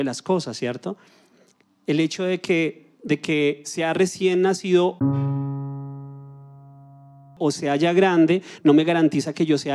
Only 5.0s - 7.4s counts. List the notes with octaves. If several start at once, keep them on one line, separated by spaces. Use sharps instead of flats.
C#3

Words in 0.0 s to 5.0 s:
las cosas, ¿cierto? El hecho de que, de que sea recién nacido